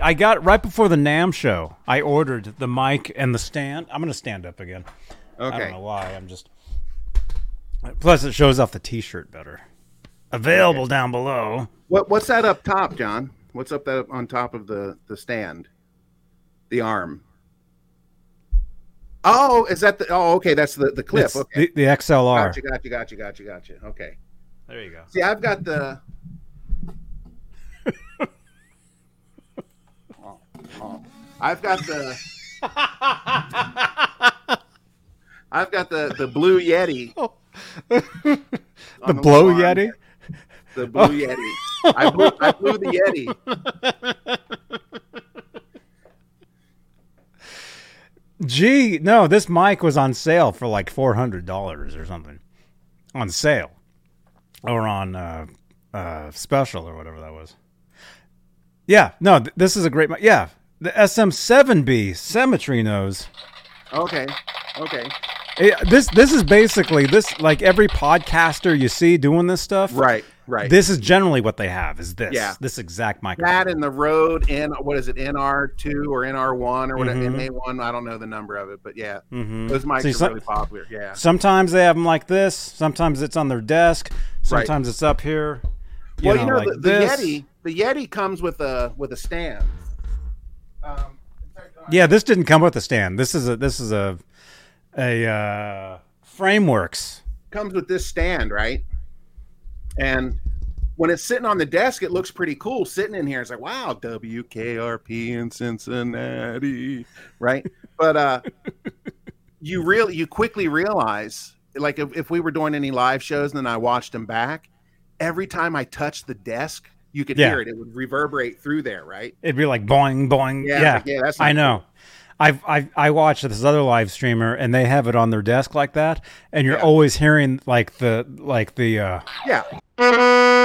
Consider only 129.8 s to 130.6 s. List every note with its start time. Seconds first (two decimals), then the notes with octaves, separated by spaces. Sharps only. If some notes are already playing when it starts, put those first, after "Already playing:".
130.01 B3
130.11 A#3
130.17 B3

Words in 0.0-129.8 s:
I got right before the NAMM show. I ordered the mic and the stand. I'm gonna stand up again. Okay. I don't know why. I'm just. Plus, it shows off the T-shirt better. Available down below. What what's that up top, John? What's up that on top of the the stand? The arm. Oh, is that the oh okay, that's the the clip. Okay. the, the XLR. Gotcha, gotcha, gotcha, gotcha, gotcha. Okay. There you go. See, I've got the Oh, oh. I've got the I've got the the blue Yeti. the on blow little arm Yeti. The blue Yeti. I blew, I blew the Yeti. Gee, no, this mic was on sale for like four hundred dollars or something. On sale, or on uh, uh, special or whatever that was. Yeah, no, th- this is a great mic. Yeah, the SM7B Symmetry nose. Okay. Okay. Eh, this this is basically this like every podcaster you see doing this stuff. Right. Right. This is generally what they have. Is this Yeah. this exact microphone? that in the Rode in what is it NR two or NR one or whatever Mhm. MA one I don't know the number of it but yeah Mhm. those mics See, are some- really popular yeah Sometimes they have them like this. Sometimes it's on their desk. Sometimes it's up here. well know, you know like the, the. Yeti the Yeti comes with a with a stand um, in fact, I- Yeah, this didn't come with a stand. This is a this is a a uh, frameworks. comes with this stand right and when it's sitting on the desk it looks pretty cool sitting in here it's like wow WKRP in Cincinnati right but uh you really you quickly realize like if, if we were doing any live shows and then I watched them back, every time I touched the desk, you could Yeah. hear it. It would reverberate through there, right? It'd be like boing boing. Yeah, Yeah, like, yeah, that's I know. I've I I watched this other live streamer and they have it on their desk like that, and you're Yeah. always hearing like the like the uh Yeah.